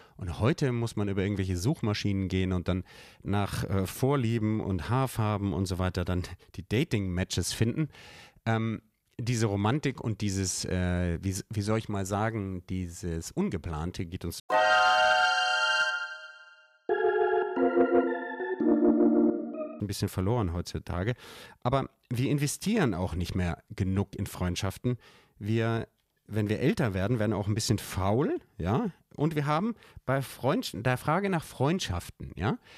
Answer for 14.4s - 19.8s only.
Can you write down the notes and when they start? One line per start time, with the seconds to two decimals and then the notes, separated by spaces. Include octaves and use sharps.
14.50 C5 D#5 F#5 A5 F6 G6
16.89 F#4 G#4 A4 F5 G#5
17.56 C4 F4 A#4 B4 F5
18.07 A5
18.40 F#4 A5
18.60 A#3 D4 D#4 F4
19.53 D#5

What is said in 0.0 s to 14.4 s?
Und heute muss man über irgendwelche Suchmaschinen gehen und dann nach äh, Vorlieben und Haarfarben und so weiter dann die Dating-Matches finden. Ähm, diese Romantik und dieses, äh, wie, wie soll ich mal sagen, dieses Ungeplante geht uns